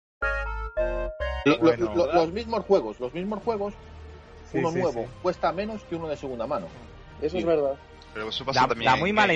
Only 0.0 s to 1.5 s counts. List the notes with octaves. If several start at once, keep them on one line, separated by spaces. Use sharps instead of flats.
G#1 A4 C#5 D#5 G#5 F6
A4 A#5
F1 A#2 F3 C5 D#5
C2 C#5 D5 F#5 A#5 C6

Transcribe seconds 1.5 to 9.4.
lo- lo- bueno. lo- los mismos juegos, los mismos juegos, Sí, uno sí, nuevo sí. cuesta menos que uno de segunda mano. Eso es verdad. pero eso pasa Da, también. da muy mala ¿eh?